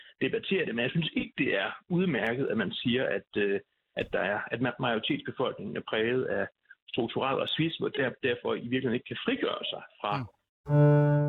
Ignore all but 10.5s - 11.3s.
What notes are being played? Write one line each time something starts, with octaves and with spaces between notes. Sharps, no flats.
D3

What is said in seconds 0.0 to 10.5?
debatterer det, men jeg synes ikke, det er udmærket, at man siger, at, øh, at, der er, at majoritetsbefolkningen er præget af strukturel racisme, og der, derfor i virkeligheden ikke kan frigøre sig fra mm.